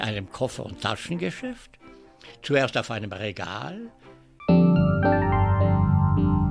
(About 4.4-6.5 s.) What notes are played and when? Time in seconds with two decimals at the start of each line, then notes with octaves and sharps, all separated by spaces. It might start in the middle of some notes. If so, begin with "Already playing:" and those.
Already playing: D6
4.48 F2 D3 G3 D4 E6
4.76 G1 F6
5.03 F2 D3 G3 D4 G5
5.12 A5
5.22 A#5
5.32 G1 C6
5.60 F2 D3 G3 D4
5.88 G1
6.17 F2 D3 G3 D4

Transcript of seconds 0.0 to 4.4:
einem Koffer- und Taschengeschäft, zuerst auf einem Regal,